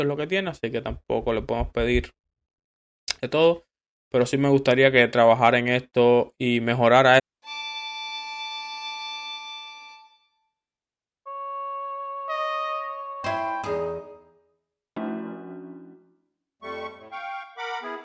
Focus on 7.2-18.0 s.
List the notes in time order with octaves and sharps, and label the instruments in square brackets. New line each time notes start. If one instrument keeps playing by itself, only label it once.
[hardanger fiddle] A5 D6
[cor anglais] C#5
[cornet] D#5
[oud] E4 C5 [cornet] G5
[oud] E2 G#4 [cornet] D#4
[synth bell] F3 A3 C#4 D4 E4 F#4
[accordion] F2 G3 A3 C#6
A2
F5 G5 C#6
A#4 F#5 B5 D6
B3 E4 G#4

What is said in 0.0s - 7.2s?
es lo que tiene, así que tampoco le podemos pedir de todo. Pero sí me gustaría que trabajara en esto y mejorara